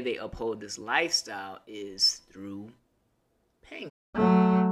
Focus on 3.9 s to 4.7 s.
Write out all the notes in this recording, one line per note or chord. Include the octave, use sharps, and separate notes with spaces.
F#3 A3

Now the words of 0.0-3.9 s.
they uphold this lifestyle is through paying